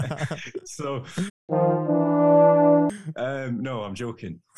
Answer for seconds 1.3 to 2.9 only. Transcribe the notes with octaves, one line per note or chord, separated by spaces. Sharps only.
D#3 F3
E3 D4